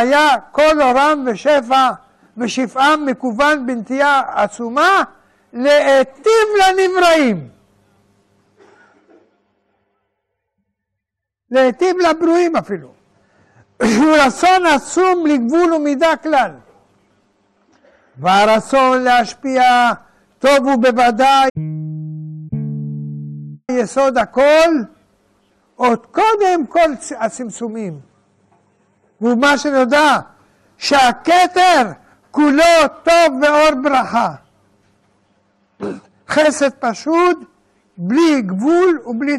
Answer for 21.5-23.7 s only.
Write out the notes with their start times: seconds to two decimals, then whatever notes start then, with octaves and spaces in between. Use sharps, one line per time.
21.57 D#3
22.52 D3 A3